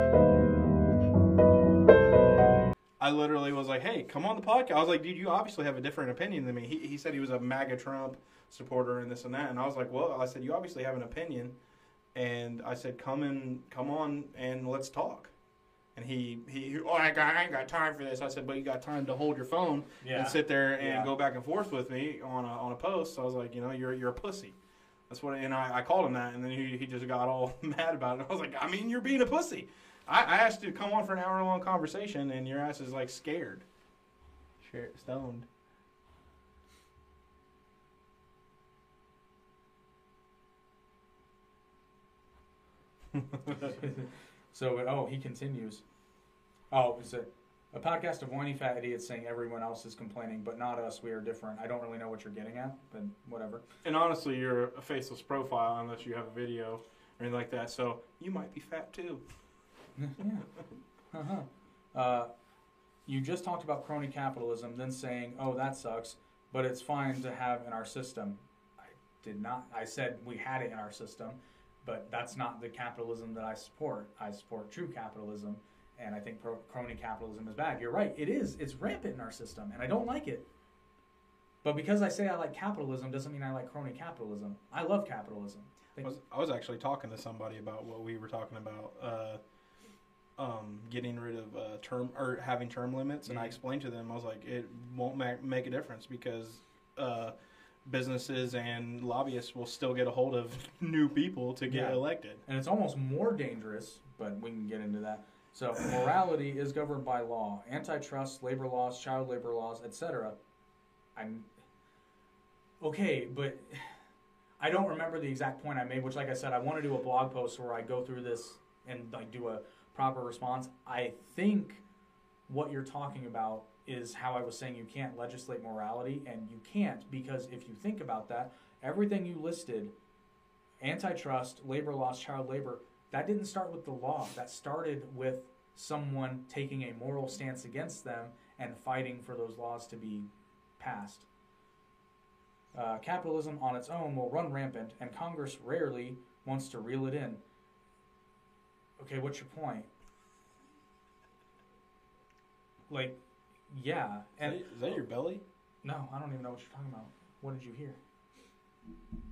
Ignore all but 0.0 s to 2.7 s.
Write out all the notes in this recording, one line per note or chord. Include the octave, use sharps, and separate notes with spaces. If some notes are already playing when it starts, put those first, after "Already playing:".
Already playing: E1 C5 E5
D#2 D#3 G3 B4 D#5
E1
D#2 D#3 G3
G1
F#2 E3
G1 B4 D#5
F#2 E3
C2 A4 C5
B2 F#3 B4 D#5
C2 D#5 F#5